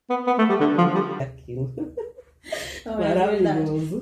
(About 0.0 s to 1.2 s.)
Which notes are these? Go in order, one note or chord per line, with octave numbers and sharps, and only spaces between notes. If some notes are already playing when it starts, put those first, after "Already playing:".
B3
B3
A3
G3
D3
F3
G3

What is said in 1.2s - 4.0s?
aquilo. É maravilhoso.